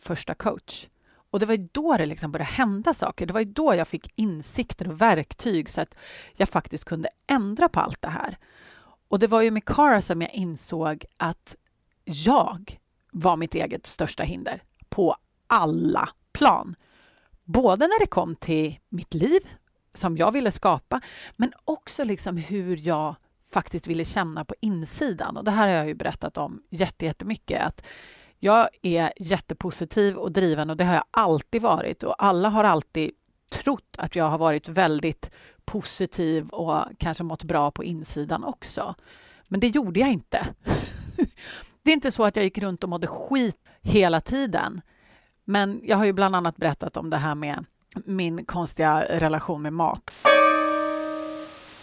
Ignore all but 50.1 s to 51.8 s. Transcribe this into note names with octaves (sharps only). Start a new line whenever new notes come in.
D#4 C#5 D5 D6